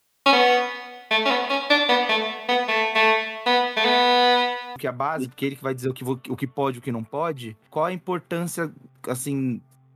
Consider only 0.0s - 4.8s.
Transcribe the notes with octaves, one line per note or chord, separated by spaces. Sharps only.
C#4
B3
A3
C#4
B3
C#4
D4
B3
A3
B3
A3
A3
B3
A3
B3